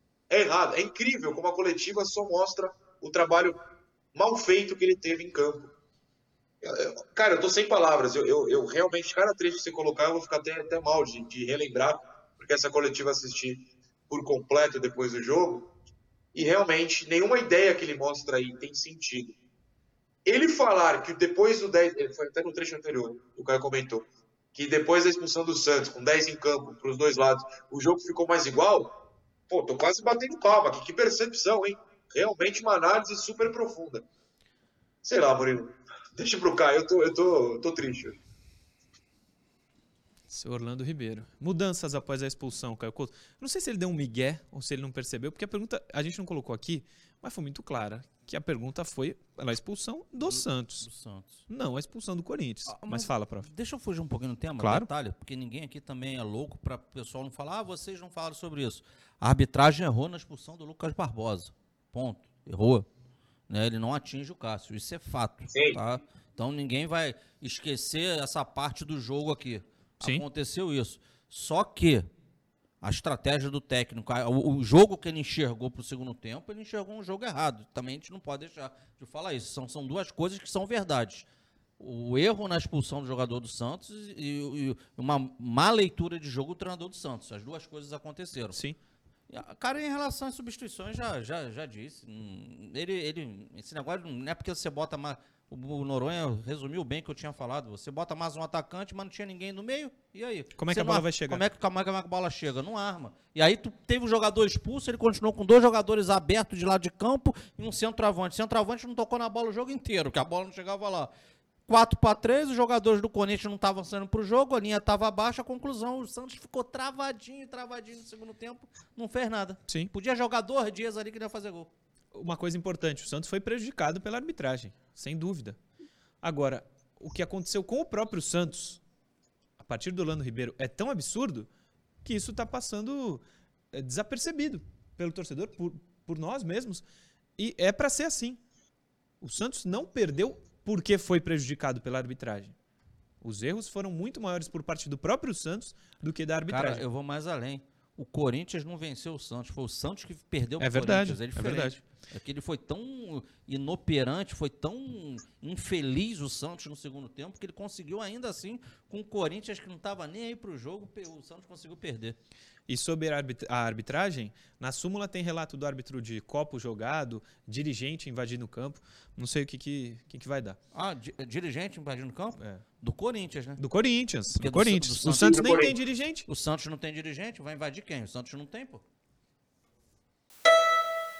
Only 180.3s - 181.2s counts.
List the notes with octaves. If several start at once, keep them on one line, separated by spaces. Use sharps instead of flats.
E5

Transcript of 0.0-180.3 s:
é errado. É incrível como a coletiva só mostra o trabalho mal feito que ele teve em campo. Cara, eu tô sem palavras. Eu, eu, eu realmente, cada trecho que você colocar, eu vou ficar até, até mal de, de relembrar, porque essa coletiva assisti por completo depois do jogo. E realmente, nenhuma ideia que ele mostra aí tem sentido. Ele falar que depois do 10. Ele foi até no trecho anterior, o cara comentou. Que depois da expulsão do Santos, com 10 em campo, para os dois lados, o jogo ficou mais igual. Pô, tô quase batendo palma aqui. Que percepção, hein? Realmente uma análise super profunda. Sei lá, Murilo. Deixa pro Caio, eu tô, eu tô, eu tô triste. Seu Orlando Ribeiro. Mudanças após a expulsão, Caio Couto. Não sei se ele deu um migué ou se ele não percebeu, porque a pergunta a gente não colocou aqui, mas foi muito clara. Que a pergunta foi pela expulsão do, Santos. Do Santos. Não a expulsão do Corinthians. Ah, mas, mas- fala, prof. Deixa eu fugir um pouquinho no tema, Claro. detalhe, porque ninguém aqui também é louco para o pessoal não falar, ah, vocês não falaram sobre isso. A arbitragem errou na expulsão do Lucas Barbosa. Ponto. Errou. Né? Ele não atinge o Cássio. Isso é fato. Sim. Tá? Então ninguém vai esquecer essa parte do jogo aqui. Sim. Aconteceu isso. Só que a estratégia do técnico, o, jogo que ele enxergou para o segundo tempo, ele enxergou um jogo errado. Também a gente não pode deixar de falar isso. São, são duas coisas que são verdades. O erro na expulsão do jogador do Santos e, e uma má leitura de jogo do treinador do Santos. As duas coisas aconteceram. Sim. Cara, em relação às substituições, já, já, já disse. hum, Ele, ele, esse negócio não é porque você bota mais O Noronha resumiu bem o que eu tinha falado. Você bota mais um atacante, mas não tinha ninguém no meio. E aí? Como é que a bola vai chegar? Como é que, como é que a bola chega? Não arma. E aí tu teve um jogador expulso, ele continuou com dois jogadores abertos de lado de campo e um centroavante. O centroavante não tocou na bola o jogo inteiro, que a bola não chegava lá. 4 para 3, os jogadores do Corinthians não estavam saindo pro jogo, a linha estava baixa, a conclusão, o Santos ficou travadinho, travadinho no segundo tempo, não fez nada. Sim. Podia jogar dois dias ali que ia fazer gol. Uma coisa importante, o Santos foi prejudicado pela arbitragem, sem dúvida. Agora, o que aconteceu com o próprio Santos, a partir do Orlando Ribeiro, é tão absurdo que isso está passando é, desapercebido pelo torcedor, por, por nós mesmos. E é para ser assim. O Santos não perdeu porque foi prejudicado pela arbitragem. Os erros foram muito maiores por parte do próprio Santos do que da arbitragem. Cara, eu vou mais além. O Corinthians não venceu o Santos, foi o Santos que perdeu É verdade, Corinthians. É, é verdade. É que ele foi tão inoperante, foi tão infeliz o Santos no segundo tempo, que ele conseguiu ainda assim, com o Corinthians que não estava nem aí pro jogo, pe- o Santos conseguiu perder. E sobre a arbit- a arbitragem, na súmula tem relato do árbitro de copo jogado, dirigente invadindo o campo. Não sei o que, que, que, que vai dar. Ah, di- dirigente invadindo o campo? É. Do Corinthians, né? Do Corinthians. Do do Corinthians. Do o Santos- Santos do nem tem dirigente. O Santos não tem dirigente, vai invadir quem? O Santos não tem, pô.